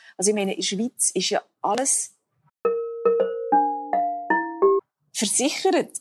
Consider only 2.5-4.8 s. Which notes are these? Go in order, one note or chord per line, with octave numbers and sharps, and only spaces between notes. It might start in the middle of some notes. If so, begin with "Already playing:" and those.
A#4
A#4
C5
D4
F5
E4
G4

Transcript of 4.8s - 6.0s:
versichert.